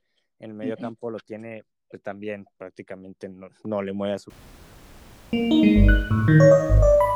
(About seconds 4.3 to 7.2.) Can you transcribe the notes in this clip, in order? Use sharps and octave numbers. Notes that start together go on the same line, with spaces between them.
A#3
D#4
G#3
G1
F#6
A2
D#3
C#5
D#5
G#1
D5
B5